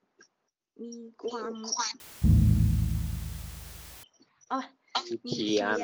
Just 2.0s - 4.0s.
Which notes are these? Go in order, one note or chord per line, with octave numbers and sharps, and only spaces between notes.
A1 D#2 G#2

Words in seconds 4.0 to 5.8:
เออมีเพีย